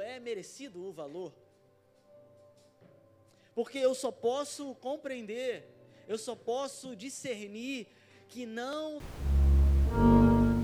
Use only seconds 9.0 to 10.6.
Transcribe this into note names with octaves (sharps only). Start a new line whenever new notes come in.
C#2
G1 A#3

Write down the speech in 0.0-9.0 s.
é merecido o valor. Porque eu só posso compreender, eu só posso discernir que não